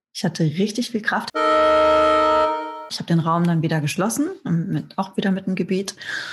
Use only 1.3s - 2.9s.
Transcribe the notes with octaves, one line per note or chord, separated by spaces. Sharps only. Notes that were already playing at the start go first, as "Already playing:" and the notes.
D#4 A4 A#4 D#5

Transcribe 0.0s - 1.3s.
Ich hatte richtig viel Kraft.